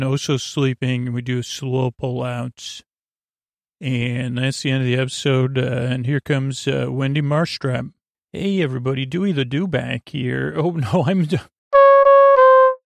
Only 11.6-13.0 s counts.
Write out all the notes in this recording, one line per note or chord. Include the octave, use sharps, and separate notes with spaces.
C#5
C#5
C5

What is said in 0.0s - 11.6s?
also sleeping. And we do a slow pullouts. And that's the end of the episode. Uh, and here comes uh, Wendy Marstrap. Hey, everybody. Dewey the Dewback here. Oh, no, I'm.